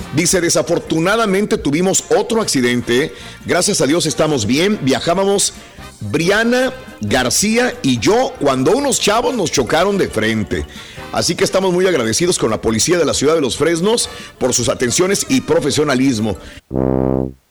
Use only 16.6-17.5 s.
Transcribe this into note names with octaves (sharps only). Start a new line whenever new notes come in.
C2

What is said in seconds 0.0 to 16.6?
Dice, desafortunadamente tuvimos otro accidente. Gracias a Dios estamos bien. Viajábamos Briana, García y yo cuando unos chavos nos chocaron de frente. Así que estamos muy agradecidos con la policía de la ciudad de Los Fresnos por sus atenciones y profesionalismo.